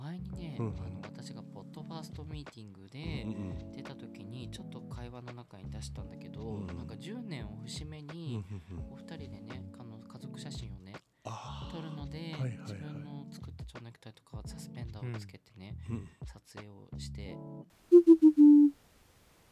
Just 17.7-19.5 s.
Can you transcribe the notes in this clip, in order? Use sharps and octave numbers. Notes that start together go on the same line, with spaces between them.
F4
E4
D#4
D4